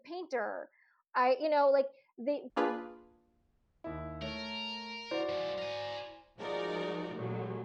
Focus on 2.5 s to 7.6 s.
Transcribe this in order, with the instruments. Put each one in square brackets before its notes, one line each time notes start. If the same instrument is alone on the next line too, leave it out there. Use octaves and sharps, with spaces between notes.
[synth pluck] A#3 D4 F4 G#4 B4
[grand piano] D#2 E4
[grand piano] A3 C#5 [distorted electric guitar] A#4
[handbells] E4 D5 [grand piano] F#4 C5
[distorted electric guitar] F3 G#3
A#4 G#5
[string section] F3 G#3 D#4 F#4 A#4 D5
A1 A#2 F#3 G#3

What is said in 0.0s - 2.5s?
painter. I, you know, like they